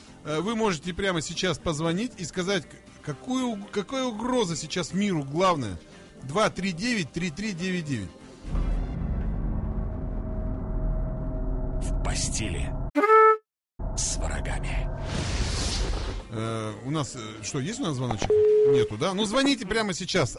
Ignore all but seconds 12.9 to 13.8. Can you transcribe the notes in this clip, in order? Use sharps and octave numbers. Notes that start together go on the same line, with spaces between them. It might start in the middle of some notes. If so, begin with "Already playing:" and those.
D4
G#4
A4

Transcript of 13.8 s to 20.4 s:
с врагами. Э, у нас, э, что, есть у нас звоночек? Нету, да? Ну, звоните прямо сейчас.